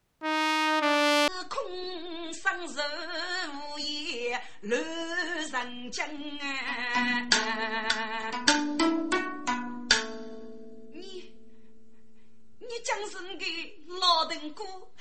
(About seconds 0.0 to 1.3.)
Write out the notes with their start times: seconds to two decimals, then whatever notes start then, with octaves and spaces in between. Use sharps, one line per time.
0.23 D#4
0.82 D4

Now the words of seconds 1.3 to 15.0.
控生受无言乱人将哎。你讲是你的老邓哥，